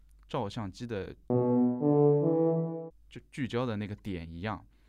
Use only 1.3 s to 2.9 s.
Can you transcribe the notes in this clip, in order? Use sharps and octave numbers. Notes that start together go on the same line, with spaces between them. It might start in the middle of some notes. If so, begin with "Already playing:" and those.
Already playing: B2
D3
E3